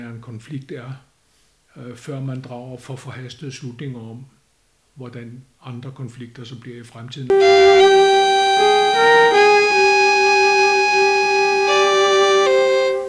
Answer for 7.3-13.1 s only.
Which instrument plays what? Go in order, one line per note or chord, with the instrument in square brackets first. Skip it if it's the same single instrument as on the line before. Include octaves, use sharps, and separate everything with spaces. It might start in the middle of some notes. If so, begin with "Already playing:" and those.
Already playing: [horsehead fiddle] G4
[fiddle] F5
G5
[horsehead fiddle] G#4
A#4
[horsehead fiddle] G#4 [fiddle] G#5
[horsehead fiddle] G4
G4
G4
[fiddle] D5
C5